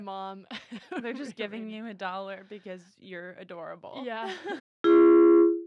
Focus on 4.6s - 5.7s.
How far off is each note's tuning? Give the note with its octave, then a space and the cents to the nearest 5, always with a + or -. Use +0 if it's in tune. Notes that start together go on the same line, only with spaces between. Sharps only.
F4 -45 G#4 -10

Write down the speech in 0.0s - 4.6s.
mom They're just giving you a dollar because you're adorable. yeah.